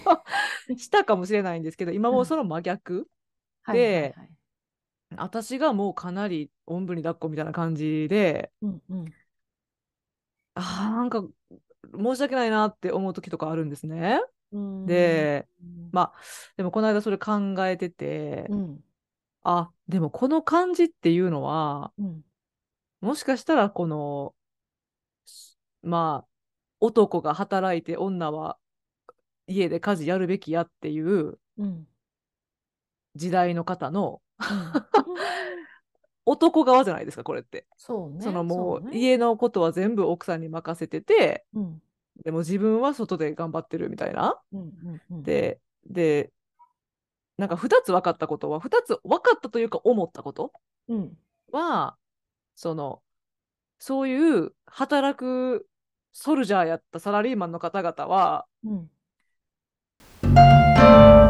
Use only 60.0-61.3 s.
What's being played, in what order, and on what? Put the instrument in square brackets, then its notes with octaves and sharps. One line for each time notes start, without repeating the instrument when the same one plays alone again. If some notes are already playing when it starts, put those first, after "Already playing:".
[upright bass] F#1
[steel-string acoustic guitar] F5
[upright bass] D2
[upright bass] D#1 [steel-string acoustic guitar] A3 C4 D5
[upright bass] G#1 D2